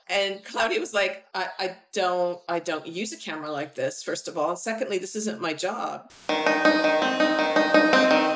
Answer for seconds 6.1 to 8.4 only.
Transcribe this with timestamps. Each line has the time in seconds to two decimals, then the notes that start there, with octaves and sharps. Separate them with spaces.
6.29 D#3
6.46 D#4
6.65 D#4
6.84 D#3
7.02 C4
7.20 D#4
7.39 D#3
7.56 D#4
7.74 D#4
7.93 C4
8.11 D#3